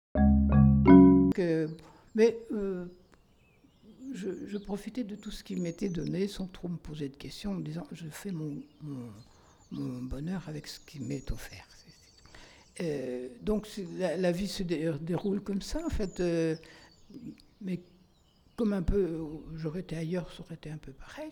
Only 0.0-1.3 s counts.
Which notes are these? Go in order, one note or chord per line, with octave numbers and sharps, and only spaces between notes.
D2 C#3 G#3
D2 C#3 G#3
F#3 C#4 F#4